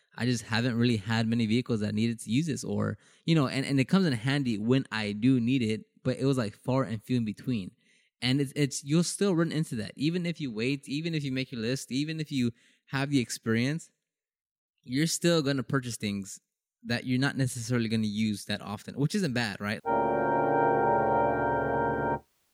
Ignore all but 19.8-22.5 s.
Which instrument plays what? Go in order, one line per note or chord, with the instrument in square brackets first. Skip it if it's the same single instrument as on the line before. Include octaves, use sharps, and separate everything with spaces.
[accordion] D2 A#2 C#3 A#4 G5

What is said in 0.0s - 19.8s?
I just haven't really had many vehicles that needed to use this or you know, and, and it comes in handy when I do need it, but it was like far and few in between. And it's it's you'll still run into that. Even if you wait, even if you make your list, even if you have the experience, you're still gonna purchase things that you're not necessarily gonna use that often, which isn't bad, right?